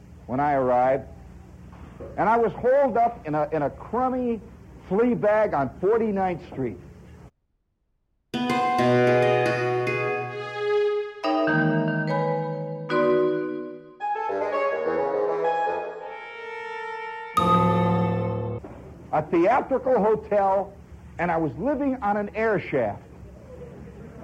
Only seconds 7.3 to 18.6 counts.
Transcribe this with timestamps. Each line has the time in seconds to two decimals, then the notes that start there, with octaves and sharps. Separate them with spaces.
8.34 B3
8.50 C5
8.78 B2
9.07 G#4
9.22 D#5
9.46 F#4
9.87 G#4
10.25 G#4
11.23 D#4 A#4 C#5 E5 G5 B5
11.47 D#3 E3 G#3 A#3
11.88 D#3
12.07 B4 C#5 G#5 B5
12.89 B3 D#4 F#4 B4 D5 C6
14.01 G#5
14.16 A4
14.29 G2
14.41 G#3
14.53 C#5
14.72 D#2
14.85 E2
14.98 C#3
15.13 G#2
15.28 E3
15.45 G#5
15.66 F2
16.04 A4 A#4
17.37 D1 F3 F#3 A4 D#6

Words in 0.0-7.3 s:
when I arrived, and I was holed up in a in a crummy flea bag on 49th Street,